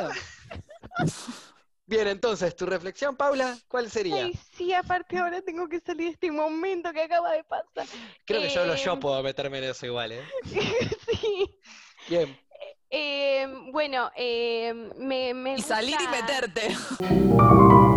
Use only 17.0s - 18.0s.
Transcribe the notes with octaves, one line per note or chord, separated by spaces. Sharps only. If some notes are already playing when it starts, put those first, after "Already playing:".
Already playing: F#3
C2
A#2
D6
C2 C#6
C6
A#3 B5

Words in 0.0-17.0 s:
violó. Bien, entonces, tu reflexión, Paula, ¿cuál sería? Ay, sí, aparte ahora tengo que salir de este momento que acaba de pasar. Creo que solo Eh, yo puedo meterme en eso igual, ¿eh? Sí. Bien. Eh, bueno, eh, me, me Y salir y meterte.